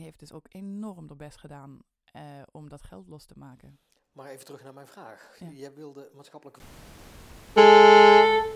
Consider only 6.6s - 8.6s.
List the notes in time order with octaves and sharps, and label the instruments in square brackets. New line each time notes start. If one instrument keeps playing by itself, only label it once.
[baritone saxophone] G#3 [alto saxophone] A4